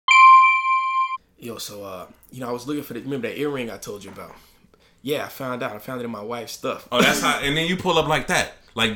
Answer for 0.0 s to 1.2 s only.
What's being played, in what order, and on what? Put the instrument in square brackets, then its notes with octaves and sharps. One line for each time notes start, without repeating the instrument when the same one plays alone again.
[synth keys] C6 D7